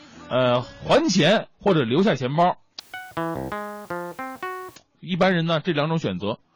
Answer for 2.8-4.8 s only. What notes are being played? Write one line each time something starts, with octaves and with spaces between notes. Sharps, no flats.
F#5
E3
C2
G#3
F3
C4
F#4